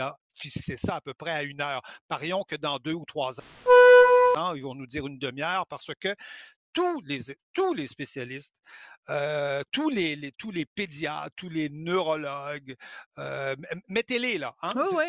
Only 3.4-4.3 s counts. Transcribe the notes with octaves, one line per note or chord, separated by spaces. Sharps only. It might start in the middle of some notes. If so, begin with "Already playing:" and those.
B4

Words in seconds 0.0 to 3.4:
a c'est ça à peu près à une heure. Parions que dans deux ou trois